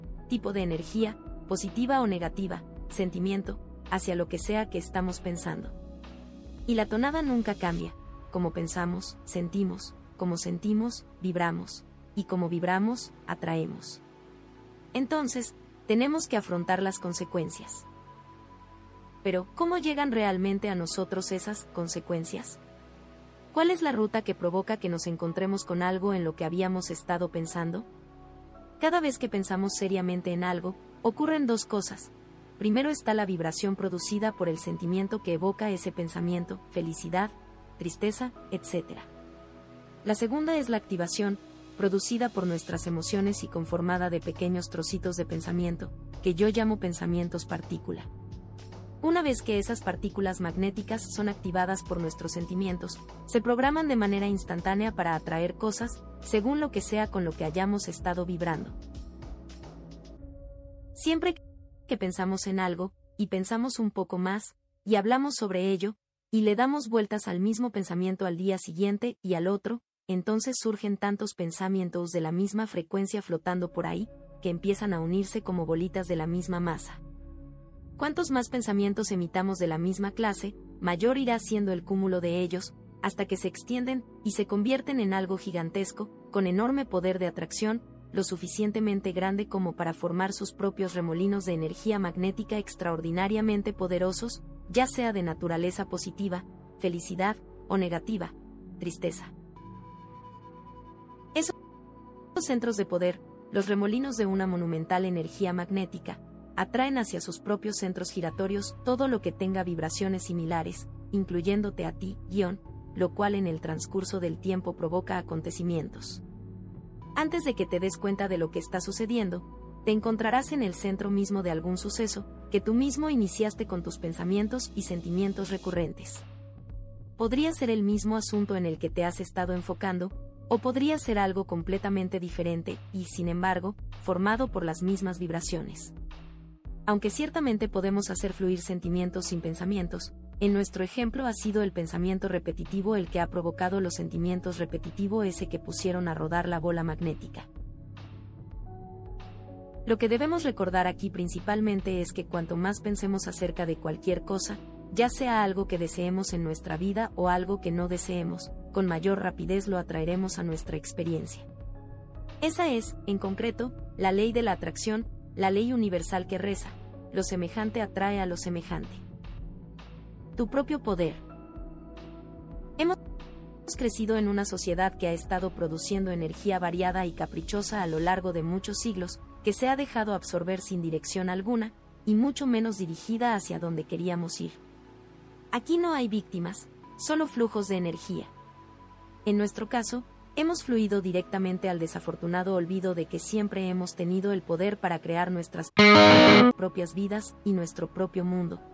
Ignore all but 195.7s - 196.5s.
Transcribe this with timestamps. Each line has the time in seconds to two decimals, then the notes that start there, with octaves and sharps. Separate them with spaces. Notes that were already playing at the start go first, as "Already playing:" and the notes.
195.79 G#3
195.95 D#4
196.10 B3
196.27 G#3